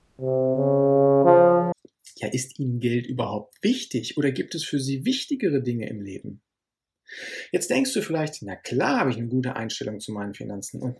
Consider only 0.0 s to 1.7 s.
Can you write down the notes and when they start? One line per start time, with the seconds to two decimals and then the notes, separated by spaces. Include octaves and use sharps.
0.21 C3
0.56 C#3
1.24 F3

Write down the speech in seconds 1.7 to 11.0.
Ja, ist Ihnen Geld überhaupt wichtig oder gibt es für Sie wichtigere Dinge im Leben? Jetzt denkst du vielleicht, na klar habe ich eine gute Einstellung zu meinen Finanzen und